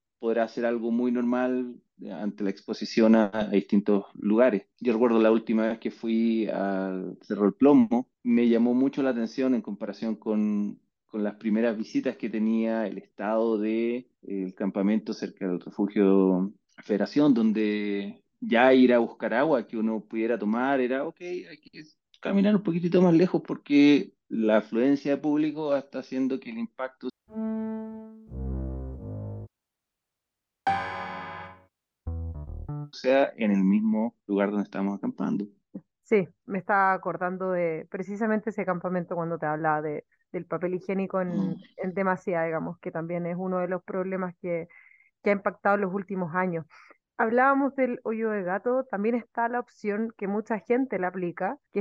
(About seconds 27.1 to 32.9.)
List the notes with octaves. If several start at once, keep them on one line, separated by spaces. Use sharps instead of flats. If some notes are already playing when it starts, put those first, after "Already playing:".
A3
C2
G#1
A1 F#2 G5
E2
D2
D#1
D3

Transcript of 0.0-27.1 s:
podrá ser algo muy normal ante la exposición a, a, distintos lugares. Yo recuerdo la última vez que fui al Cerro del Plomo, me llamó mucho la atención en comparación con, con las primeras visitas que tenía el estado de eh, el campamento cerca del refugio Federación, donde ya ir a buscar agua que uno pudiera tomar era, ok, hay que caminar un poquitito más lejos porque la afluencia de público está haciendo que el impacto